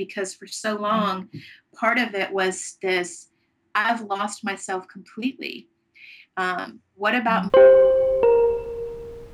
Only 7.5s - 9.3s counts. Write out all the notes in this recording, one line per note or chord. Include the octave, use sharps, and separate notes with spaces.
G4 C5
A#4